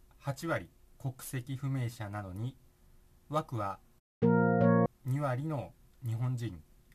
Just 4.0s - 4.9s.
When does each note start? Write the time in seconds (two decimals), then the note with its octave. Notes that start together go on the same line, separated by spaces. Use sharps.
4.22 A#2 F3 A#3 A#4
4.61 A#2 F3 A#3 C#5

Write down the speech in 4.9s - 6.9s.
2割の 日本人